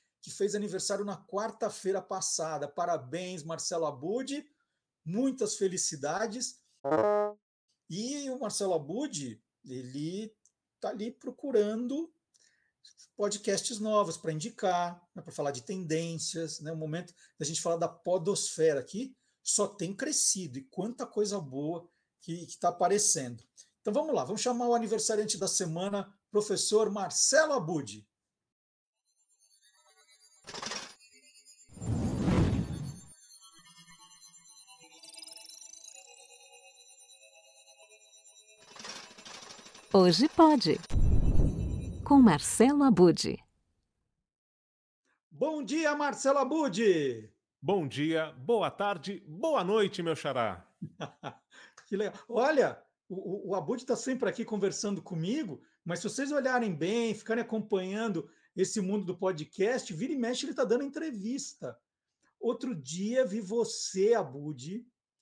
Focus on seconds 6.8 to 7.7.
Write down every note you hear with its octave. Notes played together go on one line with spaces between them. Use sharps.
C#3
D#3
A2
G#3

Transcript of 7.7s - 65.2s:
E o Marcelo Abud, ele está ali procurando podcasts novos para indicar, né, para falar de tendências. Né, o momento da gente falar da podosfera aqui só tem crescido e quanta coisa boa que está aparecendo. Então vamos lá, vamos chamar o aniversariante da semana, professor Marcelo Abud. Hoje pode. Com Marcelo Abude. Bom dia, Marcelo Abude. Bom dia, boa tarde, boa noite, meu xará. que legal. Olha, o, o Abud está sempre aqui conversando comigo, mas se vocês olharem bem, ficarem acompanhando esse mundo do podcast, vira e mexe, ele está dando entrevista. Outro dia vi você, Abud,